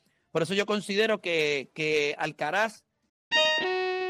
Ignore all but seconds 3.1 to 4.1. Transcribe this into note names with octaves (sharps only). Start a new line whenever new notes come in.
D#5 A#5
F#4